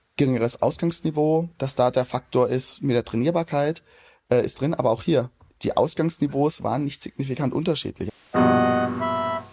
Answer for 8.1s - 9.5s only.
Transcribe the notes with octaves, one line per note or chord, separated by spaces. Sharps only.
A#1 G2 B2 D#5 F#5
E5 B5